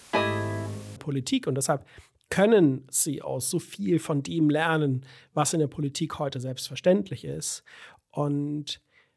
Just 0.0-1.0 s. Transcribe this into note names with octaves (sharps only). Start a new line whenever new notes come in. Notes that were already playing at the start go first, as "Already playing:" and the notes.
G#1 G#2 A3 E4 G4 D#5 G#5 D#6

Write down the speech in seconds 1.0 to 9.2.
Politik. Und deshalb können CEOs so viel von dem lernen, was in der Politik heute selbstverständlich ist. Und